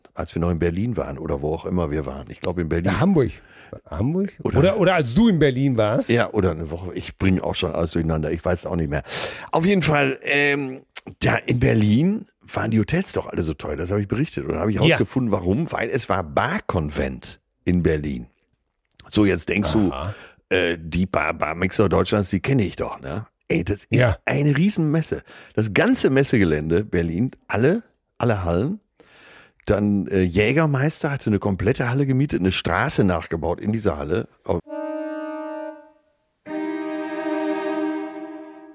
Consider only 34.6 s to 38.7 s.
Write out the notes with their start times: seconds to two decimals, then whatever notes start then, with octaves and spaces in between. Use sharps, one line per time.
34.67 D4 D#4
36.48 D#4 E4 G4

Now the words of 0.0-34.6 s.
als wir noch in Berlin waren oder wo auch immer wir waren. Ich glaube in Berlin. Ja, Hamburg. Hamburg? Oder- Oder, oder, als du in Berlin warst? Ja, oder eine Woche. Ich bringe auch schon alles durcheinander. Ich weiß auch nicht mehr. Auf jeden Fall, ähm, da in Berlin waren die Hotels doch alle so teuer. Das habe ich berichtet. Und dann habe ich Ja. herausgefunden, warum. Weil es war Barkonvent in Berlin. So, jetzt denkst Aha. du, äh, die Bar, Barmixer Deutschlands, die kenne ich doch, ne? Ey, das ist Ja. eine Riesenmesse. Das ganze Messegelände Berlin, alle, alle Hallen. Dann äh, Jägermeister hatte eine komplette Halle gemietet, eine Straße nachgebaut in dieser Halle, aber